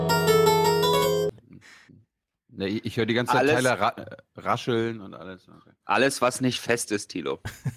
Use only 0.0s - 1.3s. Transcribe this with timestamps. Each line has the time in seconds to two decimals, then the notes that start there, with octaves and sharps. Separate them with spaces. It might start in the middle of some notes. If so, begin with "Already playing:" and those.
Already playing: F#2 C#3 E3
0.09 A#4
0.27 A4
0.46 A4
0.65 A#4
0.83 B4
0.93 C#5
1.02 C5